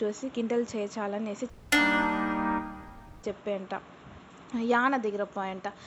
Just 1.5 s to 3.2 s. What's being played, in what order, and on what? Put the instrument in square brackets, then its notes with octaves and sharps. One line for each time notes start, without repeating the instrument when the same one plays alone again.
[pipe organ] G3 A#3 D#4 [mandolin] D4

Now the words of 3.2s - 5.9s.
చెప్పేంట యాన దగ్గర పోయంట.